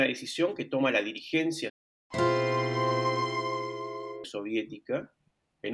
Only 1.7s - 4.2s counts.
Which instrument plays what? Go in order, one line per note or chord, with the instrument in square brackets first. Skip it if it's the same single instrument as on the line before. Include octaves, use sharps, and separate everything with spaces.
[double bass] B2 C4 [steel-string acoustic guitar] E4 F4 [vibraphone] G#4 C5 E5 [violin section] C6